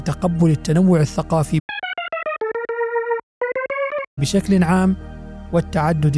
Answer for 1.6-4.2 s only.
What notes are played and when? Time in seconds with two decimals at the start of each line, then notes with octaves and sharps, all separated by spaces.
1.69 G#5
1.83 F#5
1.98 F5
2.12 E5
2.26 D#5
2.41 A4
2.55 A#4
2.69 A#4
3.41 B4
3.56 C5
3.70 C#5
3.92 D5
3.98 C#5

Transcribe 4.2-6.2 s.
بشكل عام والتعدد